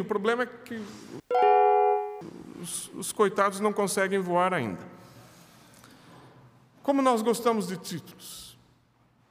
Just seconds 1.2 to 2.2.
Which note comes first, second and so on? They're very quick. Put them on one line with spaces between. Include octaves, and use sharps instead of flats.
B4 F#5 G#5 G#4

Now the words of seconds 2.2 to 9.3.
os, os coitados não conseguem voar ainda. Como nós gostamos de títulos?